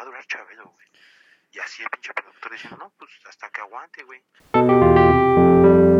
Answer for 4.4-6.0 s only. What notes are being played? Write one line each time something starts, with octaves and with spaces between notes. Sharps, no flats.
B2 A4
G4
E2 F4
G4
C3
F2
G3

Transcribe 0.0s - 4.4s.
durar Chabelo, güey? Y así el pinche productor diciendo, no, pues hasta que aguante, güey.